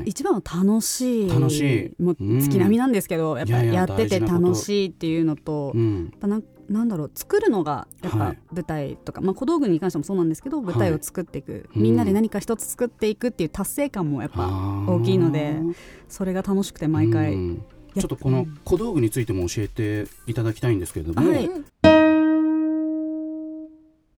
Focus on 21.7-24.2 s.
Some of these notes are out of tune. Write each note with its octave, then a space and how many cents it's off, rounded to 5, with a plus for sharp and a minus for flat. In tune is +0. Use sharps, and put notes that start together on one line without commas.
D#4 +15